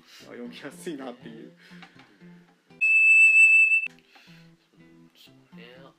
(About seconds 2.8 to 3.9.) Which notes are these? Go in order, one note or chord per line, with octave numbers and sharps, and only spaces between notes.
E7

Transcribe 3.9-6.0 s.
そうね。